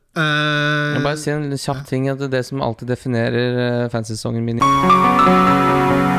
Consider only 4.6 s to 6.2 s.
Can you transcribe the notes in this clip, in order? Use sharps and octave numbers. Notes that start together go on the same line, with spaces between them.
C#3 C#6
F#3
D6
B3
E6
F#3
C#3 E6
C#3
C#3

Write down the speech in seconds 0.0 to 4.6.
Eh, må bare si en kjapp ting at Det som alltid definerer uh, fansesongen min